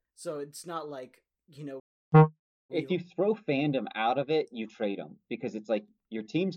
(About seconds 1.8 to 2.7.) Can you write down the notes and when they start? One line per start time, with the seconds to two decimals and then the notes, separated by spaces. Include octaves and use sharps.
2.14 D#3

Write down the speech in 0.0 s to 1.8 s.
So it's not like you know.